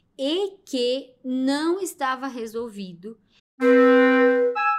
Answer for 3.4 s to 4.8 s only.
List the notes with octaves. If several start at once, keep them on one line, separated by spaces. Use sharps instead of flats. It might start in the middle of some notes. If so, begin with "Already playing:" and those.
C4 B4
G#5 E6